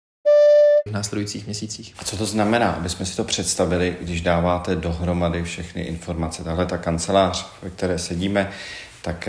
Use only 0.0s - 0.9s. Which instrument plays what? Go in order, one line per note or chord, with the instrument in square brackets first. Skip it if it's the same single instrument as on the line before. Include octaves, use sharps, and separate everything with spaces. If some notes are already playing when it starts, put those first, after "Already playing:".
[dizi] D5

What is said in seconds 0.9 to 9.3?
v následujících měsících. A co to znamená, aby jsme si to představili, když dáváte dohromady všechny informace? Tahle ta kancelář, ve které sedíme, tak